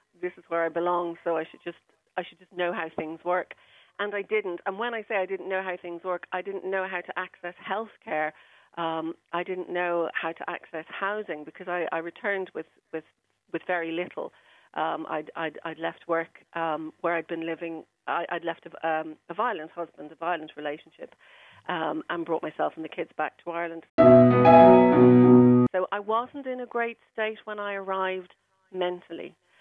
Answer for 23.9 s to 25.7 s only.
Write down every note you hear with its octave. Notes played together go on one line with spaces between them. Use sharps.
B2 E5
B3
E5 G#5
F#3
B2
B2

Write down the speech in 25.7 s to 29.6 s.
So I wasn't in a great state when I arrived mentally